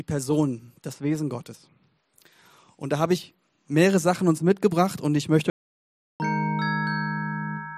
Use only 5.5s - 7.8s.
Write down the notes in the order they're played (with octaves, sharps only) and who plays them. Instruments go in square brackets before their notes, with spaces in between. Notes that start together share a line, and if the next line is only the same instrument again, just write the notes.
[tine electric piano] D#3 G#3 [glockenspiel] A#5 G6 C#7
[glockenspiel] E6 G#6
G6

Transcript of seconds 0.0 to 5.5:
Person, das Wesen Gottes. Und da habe ich mehrere Sachen uns mitgebracht und ich möchte